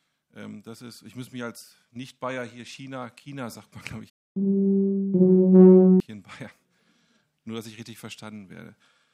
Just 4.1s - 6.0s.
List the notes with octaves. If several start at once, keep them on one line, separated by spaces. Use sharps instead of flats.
G3
F#3
F#3